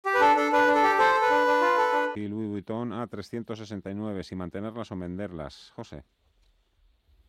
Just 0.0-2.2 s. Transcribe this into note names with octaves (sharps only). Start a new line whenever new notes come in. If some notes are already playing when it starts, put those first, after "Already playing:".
G4
B4
D4 A4
D4 A4
D4 B4
D4
A4
G4
A4 C5
A4
B4
D4
D4
F4
A4
D4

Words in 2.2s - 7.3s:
y Louis Vuitton a 369, si mantenerlas o venderlas. José.